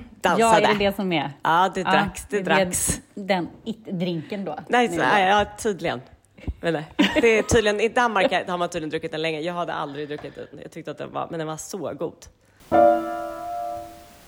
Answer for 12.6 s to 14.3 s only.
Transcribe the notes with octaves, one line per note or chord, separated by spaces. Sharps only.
E4 D5 F5